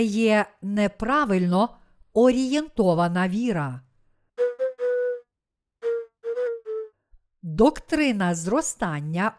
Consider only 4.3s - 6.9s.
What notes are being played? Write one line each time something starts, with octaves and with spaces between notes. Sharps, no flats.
B4
C5
B4
A#4
A#4
B4
A#4
A4